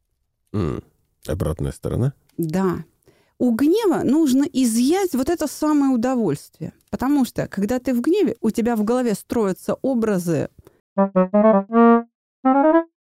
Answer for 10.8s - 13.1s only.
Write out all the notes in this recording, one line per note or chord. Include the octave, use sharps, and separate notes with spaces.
G3
F#3
G#3
A3
G3
A#3
C4
C#4
D#4
E4